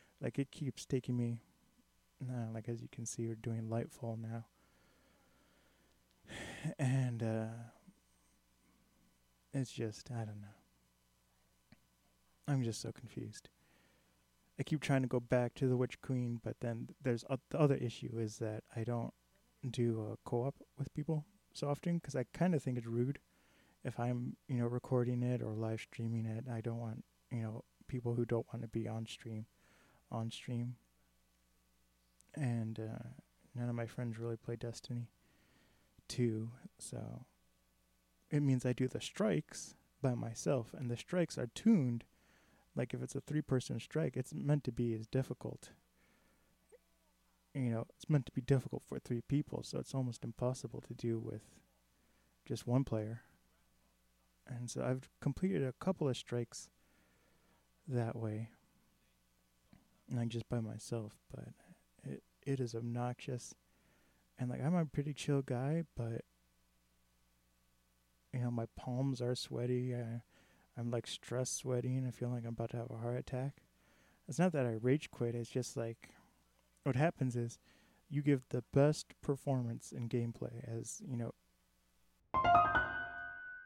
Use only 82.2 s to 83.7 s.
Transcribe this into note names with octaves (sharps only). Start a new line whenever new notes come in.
C6
F5
D#6
G6
F#6